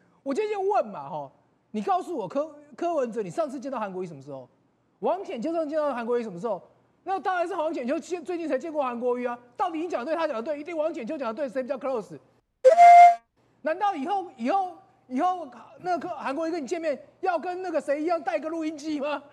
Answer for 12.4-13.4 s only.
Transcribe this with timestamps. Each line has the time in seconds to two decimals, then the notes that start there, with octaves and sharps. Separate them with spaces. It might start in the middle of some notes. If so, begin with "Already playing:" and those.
12.65 C5
12.70 E5
12.76 F5